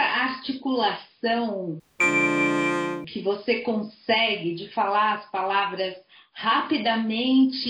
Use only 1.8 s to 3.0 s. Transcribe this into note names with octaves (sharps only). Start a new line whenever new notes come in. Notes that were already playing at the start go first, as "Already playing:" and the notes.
D3 F3 G#3 D4 D7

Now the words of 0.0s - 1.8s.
articulação